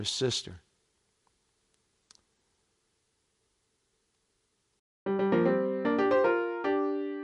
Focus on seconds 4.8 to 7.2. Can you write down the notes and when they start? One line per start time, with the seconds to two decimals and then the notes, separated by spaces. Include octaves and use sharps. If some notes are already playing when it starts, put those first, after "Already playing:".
5.06 G3
5.19 G3
5.32 F3 A#3
5.46 G3 C4
5.85 A#3 D4
5.98 D4 G4
6.11 G4 C5
6.24 F4 A#4
6.64 D4 G4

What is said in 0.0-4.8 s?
a sister.